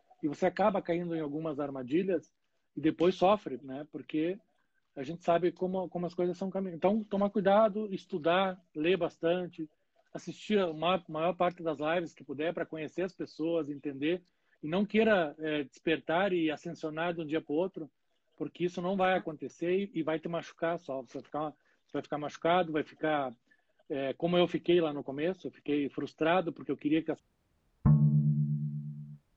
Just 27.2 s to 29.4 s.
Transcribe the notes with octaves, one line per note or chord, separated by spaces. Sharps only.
D3 D#3 A3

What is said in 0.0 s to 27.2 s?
e você acaba caindo em algumas armadilhas e depois sofre, né? Porque a gente sabe como, como as coisas são caminhando. Então, tomar cuidado, estudar, ler bastante, assistir a maior, parte das lives que puder para conhecer as pessoas, entender e não queira é, despertar e ascensionar de um dia para o outro, porque isso não vai acontecer e, e vai te machucar só. Você vai ficar, você vai ficar machucado, vai ficar é, como eu fiquei lá no começo, eu fiquei frustrado porque eu queria que as